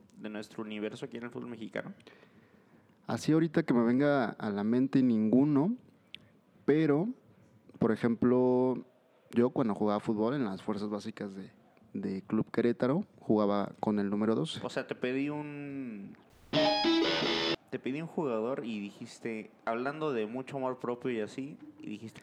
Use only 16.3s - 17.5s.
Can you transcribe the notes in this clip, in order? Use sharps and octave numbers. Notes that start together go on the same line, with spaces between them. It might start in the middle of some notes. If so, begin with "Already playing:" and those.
D3 D#5
G#5
E4
G#4 B4
G#4 B4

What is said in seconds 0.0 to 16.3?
de nuestro universo aquí en el fútbol mexicano. Así ahorita que me venga a la mente ninguno, pero, por ejemplo, yo cuando jugaba fútbol en las fuerzas básicas de, de Club Querétaro, jugaba con el número 12. O sea, te pedí un